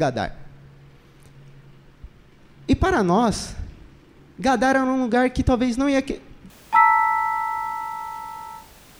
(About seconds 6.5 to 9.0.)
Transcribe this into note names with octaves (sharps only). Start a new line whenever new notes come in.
A5 A#5 E6 B6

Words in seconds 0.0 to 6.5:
Gadar. E para nós, Gadara era um lugar que talvez não ia. Que...